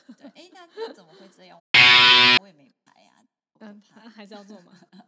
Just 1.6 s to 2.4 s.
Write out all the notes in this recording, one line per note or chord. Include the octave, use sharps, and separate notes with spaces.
B2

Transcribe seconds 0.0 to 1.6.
对，哎，那那怎么会这样？